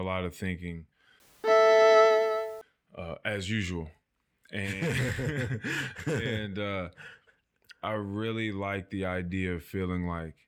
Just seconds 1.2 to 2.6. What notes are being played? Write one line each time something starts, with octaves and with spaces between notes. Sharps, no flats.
A4 E5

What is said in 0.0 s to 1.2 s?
lot of thinking